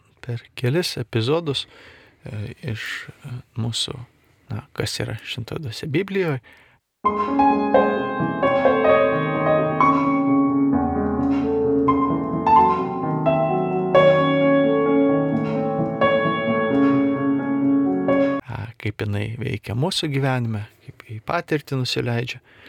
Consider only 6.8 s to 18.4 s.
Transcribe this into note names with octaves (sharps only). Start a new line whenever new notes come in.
G#3 C6
C#4
G#5
G#3
G#3 C5
C3
E3
C3 C#5
A3 C5
D#5
C3 C#5
D#3
D#3
D#5
C3
C#4 C#6
C#4
C#3
C#3
E2
G#3
C#3
A3
C#3
C#3 C6
E3
E3
A5
F#3 C6
C3
D#3
C4 E5
F#3
F#3
D#3 C#5
C#4
C#4
A3
C#4
D#3
A2
C4
E3
A2 C#5
E3
A2
C#3
C#3
C#3
C#4
C#3
F#3
C#3 C#5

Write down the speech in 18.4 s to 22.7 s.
kaip jinai veikia mūsų gyvenime, kaip į patirtį nusileidžia.